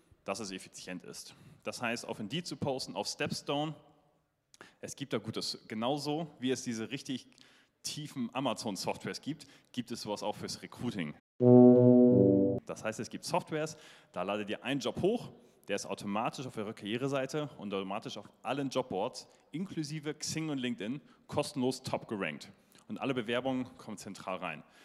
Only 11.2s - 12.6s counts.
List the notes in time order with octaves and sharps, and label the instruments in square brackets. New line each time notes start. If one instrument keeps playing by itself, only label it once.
[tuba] B2
B2
G2